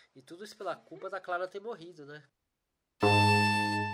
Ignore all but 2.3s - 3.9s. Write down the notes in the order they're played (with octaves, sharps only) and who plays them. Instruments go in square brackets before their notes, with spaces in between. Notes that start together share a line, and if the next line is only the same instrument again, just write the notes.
[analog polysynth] G#2 [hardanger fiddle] A5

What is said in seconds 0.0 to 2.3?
E tudo isso pela culpa da Clara ter morrido, né?